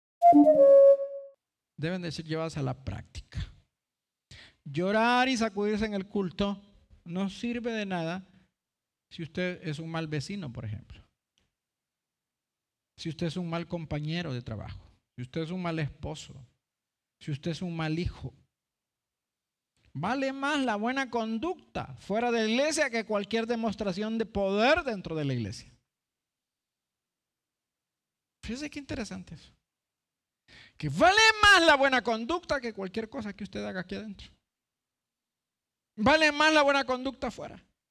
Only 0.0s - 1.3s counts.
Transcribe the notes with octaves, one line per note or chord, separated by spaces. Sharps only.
F5
D4
D#5
C#5